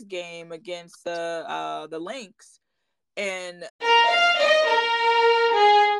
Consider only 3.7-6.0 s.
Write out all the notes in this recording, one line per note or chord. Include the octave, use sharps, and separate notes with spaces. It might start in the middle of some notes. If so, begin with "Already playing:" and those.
A#4
F5
D#5
A#4
G#4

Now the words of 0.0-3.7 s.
game against the uh the lynx and